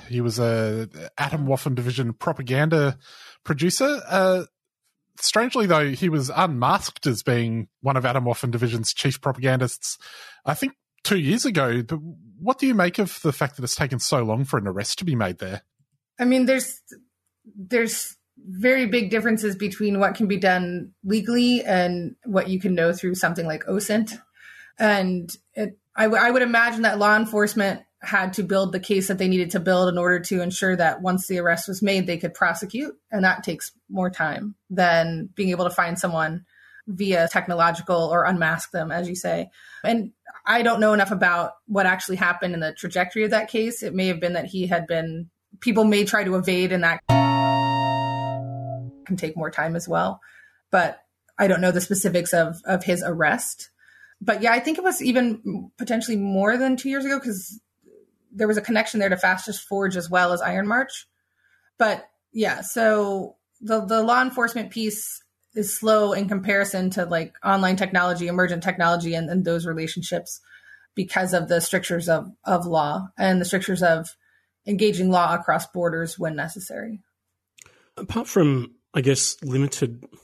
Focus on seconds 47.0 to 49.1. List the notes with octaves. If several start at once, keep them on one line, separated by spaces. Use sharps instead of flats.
B2 C#4 A4 E5 F5 A#5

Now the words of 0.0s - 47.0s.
He was a Atomwaffen Division propaganda producer. Uh, strangely though, he was unmasked as being one of Atomwaffen Division's chief propagandists, I think two years ago. But what do you make of the fact that it's taken so long for an arrest to be made there? I mean, there's, there's very big differences between what can be done legally and what you can know through something like OSINT. And it, I, w- I would imagine that law enforcement had to build the case that they needed to build in order to ensure that once the arrest was made, they could prosecute. And that takes more time than being able to find someone via technological or unmask them, as you say. And I don't know enough about what actually happened in the trajectory of that case. It may have been that he had been, people may try to evade, and that